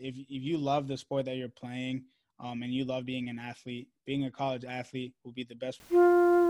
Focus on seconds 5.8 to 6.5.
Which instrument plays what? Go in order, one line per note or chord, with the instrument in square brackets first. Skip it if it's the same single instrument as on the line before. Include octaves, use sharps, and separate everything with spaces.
[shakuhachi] F4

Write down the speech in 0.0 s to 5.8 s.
If if you love the sport that you're playing um, and you love being an athlete, being a college athlete will be the best